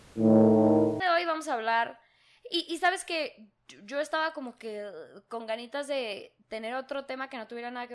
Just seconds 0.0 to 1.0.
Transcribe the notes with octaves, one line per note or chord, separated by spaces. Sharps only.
A2 D#3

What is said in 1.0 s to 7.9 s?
de hoy vamos a hablar. Y, y sabes que yo, estaba como que uh, con ganitas de tener otro tema que no tuviera nada que